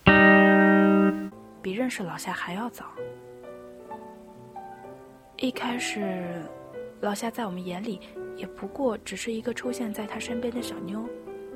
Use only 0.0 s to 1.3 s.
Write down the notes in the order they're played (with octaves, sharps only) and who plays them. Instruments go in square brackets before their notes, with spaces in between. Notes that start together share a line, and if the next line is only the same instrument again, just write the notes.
[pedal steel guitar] G3 D#4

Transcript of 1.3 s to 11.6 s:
比认识老夏还要早。一开始，老夏在我们眼里也不过只是一个出现在他身边的小妞，